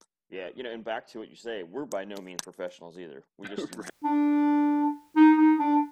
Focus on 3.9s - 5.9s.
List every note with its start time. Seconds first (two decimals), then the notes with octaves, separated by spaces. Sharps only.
4.04 D4
5.16 D#4
5.37 D#4
5.59 D4